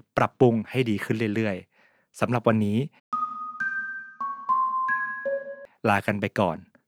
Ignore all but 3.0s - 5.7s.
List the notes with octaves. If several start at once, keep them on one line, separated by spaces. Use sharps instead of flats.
D#6
G6
C#6
C6
G#6
C#5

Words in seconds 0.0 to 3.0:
ปรับปรุงให้ดีขึ้นเรื่อยๆสำหรับวันนี้